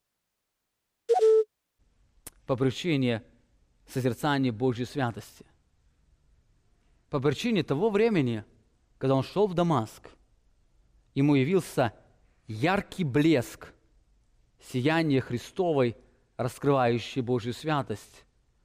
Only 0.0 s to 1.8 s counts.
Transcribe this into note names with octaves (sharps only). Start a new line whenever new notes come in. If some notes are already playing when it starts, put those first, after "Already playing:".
A#4
F#5
A4